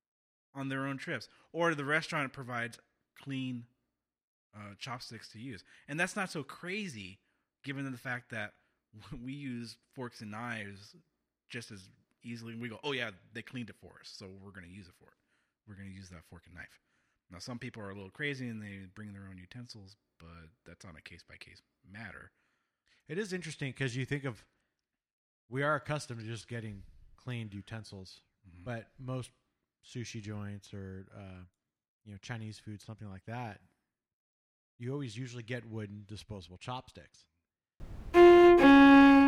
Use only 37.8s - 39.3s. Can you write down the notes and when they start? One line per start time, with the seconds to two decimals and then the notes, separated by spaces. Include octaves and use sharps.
38.15 F4
38.59 C#4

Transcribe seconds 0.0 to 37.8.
on their own trips. Or the restaurant provides clean uh, chopsticks to use. And that's not so crazy given the fact that we use forks and knives just as easily. We go, oh, yeah, they cleaned it for us, so we're going to use it for it. We're going to use that fork and knife. Now, some people are a little crazy and they bring their own utensils, but that's on a case by case matter. It is interesting because you think of we are accustomed to just getting cleaned utensils, but most sushi joints or uh, you know Chinese food, something like that, you always usually get wooden disposable chopsticks.